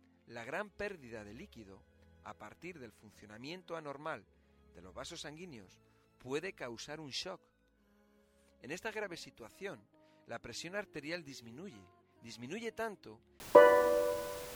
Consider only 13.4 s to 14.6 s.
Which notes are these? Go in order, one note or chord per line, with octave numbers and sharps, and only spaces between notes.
B4 D5 B5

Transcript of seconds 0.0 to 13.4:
la gran pérdida de líquido, a partir del funcionamiento anormal de los vasos sanguíneos, puede causar un shock. En esta grave situación, la presión arterial disminuye, disminuye tanto